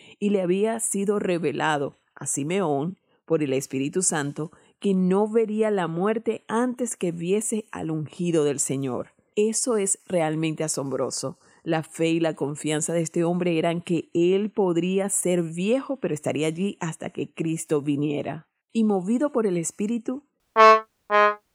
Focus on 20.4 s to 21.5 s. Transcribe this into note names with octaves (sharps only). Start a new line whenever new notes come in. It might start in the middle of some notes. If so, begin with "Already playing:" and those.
A3
G#3